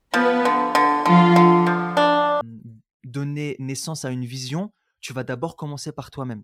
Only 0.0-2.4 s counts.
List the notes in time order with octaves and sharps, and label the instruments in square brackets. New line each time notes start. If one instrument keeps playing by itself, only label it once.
[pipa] F3 [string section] B3 B4
[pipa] D3
D3
[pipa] D3 [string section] F3 F4
[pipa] D3
F3
D4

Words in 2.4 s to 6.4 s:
donner naissance à une vision, tu vas d'abord commencer par toi-même.